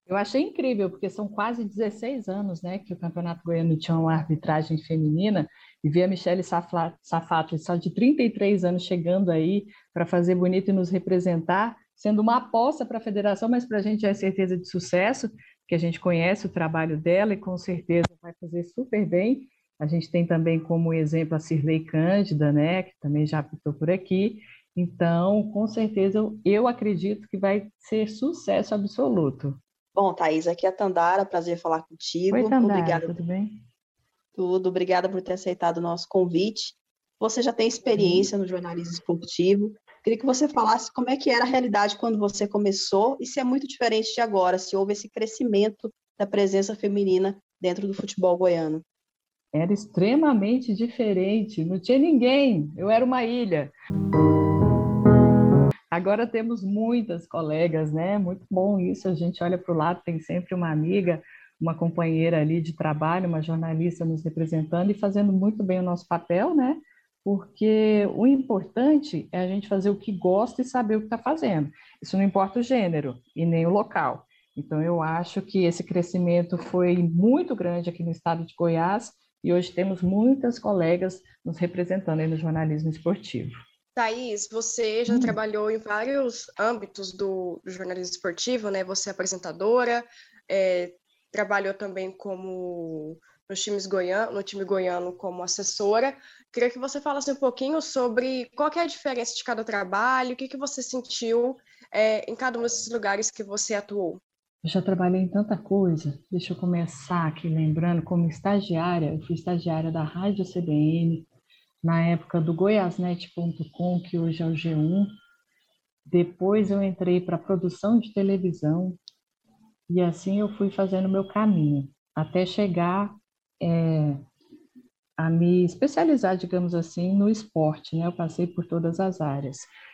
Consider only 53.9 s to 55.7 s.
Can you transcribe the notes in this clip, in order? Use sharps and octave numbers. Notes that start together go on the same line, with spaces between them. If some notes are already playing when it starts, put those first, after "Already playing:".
Already playing: G2 D#3 G3
G2 D#3 G3 B5
E2 B2 G#3
E2 B2 G#3
C#3 F#3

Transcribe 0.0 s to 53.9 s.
Eu achei incrível, porque são quase 16 anos né, que o Campeonato Goiano tinha uma arbitragem feminina, e ver a Michelle Safato, só de 33 anos, chegando aí para fazer bonito e nos representar, sendo uma aposta para a federação, mas para a gente é certeza de sucesso, que a gente conhece o trabalho dela e com certeza vai fazer super bem. A gente tem também como exemplo a Cirlei Cândida, né, que também já apitou por aqui. Então, com certeza, eu acredito que vai ser sucesso absoluto. Bom, Thaís, aqui é a Tandara, prazer falar contigo. Oi, Tandara, Obrigada. tudo bem? Tudo, obrigada por ter aceitado o nosso convite. Você já tem experiência no jornalismo esportivo. Queria que você falasse como é que era a realidade quando você começou e se é muito diferente de agora, se houve esse crescimento da presença feminina dentro do futebol goiano. Era extremamente diferente, não tinha ninguém, eu era uma ilha.